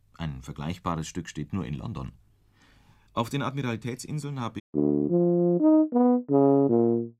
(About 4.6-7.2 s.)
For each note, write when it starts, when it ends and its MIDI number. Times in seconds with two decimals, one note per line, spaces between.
4.74 5.05 38
5.09 5.57 53
5.60 5.82 63
5.92 6.16 59
6.30 6.67 49
6.69 7.04 46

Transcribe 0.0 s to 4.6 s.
Ein vergleichbares Stück steht nur in London. Auf den Admiralitätsinseln habe